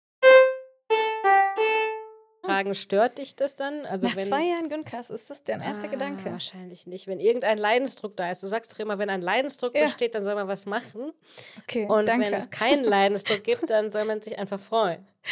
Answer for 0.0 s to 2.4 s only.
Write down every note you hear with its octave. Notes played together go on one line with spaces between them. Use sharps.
C5
A4
G4
A4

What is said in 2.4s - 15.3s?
fragen, stört dich das dann? Also Nach wenn, zwei Jahren Günkas ist das dein erster ah, Gedanke? Wahrscheinlich nicht. Wenn irgendein Leidensdruck da ist, du sagst doch immer, wenn ein Leidensdruck ja. besteht, dann soll man was machen. Okay, Und danke. wenn es keinen Leidensdruck gibt, dann soll man sich einfach freuen.